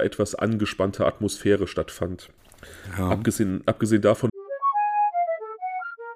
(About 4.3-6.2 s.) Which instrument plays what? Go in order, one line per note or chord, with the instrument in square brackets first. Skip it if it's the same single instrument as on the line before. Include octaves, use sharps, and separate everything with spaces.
[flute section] G4
C#5
C#6
G#5
F5
E5
A4
F#5
F6
A#4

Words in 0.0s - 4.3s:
etwas angespannter Atmosphäre stattfand. Ja. Abgesehen, abgesehen davon,